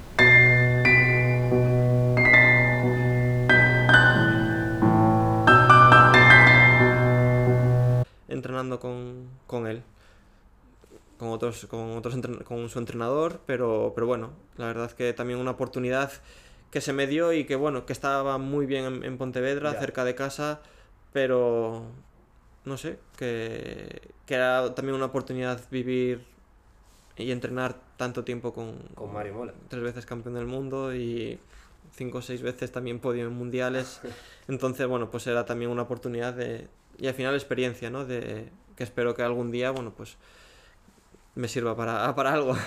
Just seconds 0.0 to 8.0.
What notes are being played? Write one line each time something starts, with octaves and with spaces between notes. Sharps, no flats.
B2 A6 C7
B2 B6 D7
B2
B2 C7
B6
A6 C7
B2
B2 G6 B6
G6
F#6 A6
A2 E3
A2 E3
B2 E6 G6
D6 F#6
E6 G6
B2 A6 C7
G6 B6
A6 C7
B2
B2